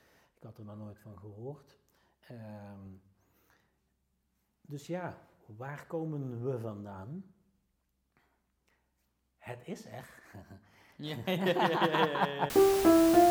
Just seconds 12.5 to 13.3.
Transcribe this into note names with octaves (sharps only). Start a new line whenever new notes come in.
G4
E4
F4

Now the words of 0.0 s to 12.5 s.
Ik had er nog nooit van gehoord. Um, dus ja, waar komen we vandaan? Het is er. Ja,